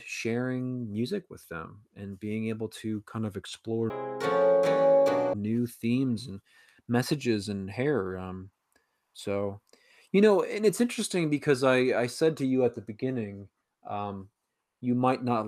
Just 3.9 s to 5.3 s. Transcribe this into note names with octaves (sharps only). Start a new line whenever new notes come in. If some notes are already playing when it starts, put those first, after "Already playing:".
Already playing: C3 G#3 C4 E4 G#4
F3 A3 C#4 F#4 A#4
E3 G3 A#3 C#4
B2 F#3 A#3 D4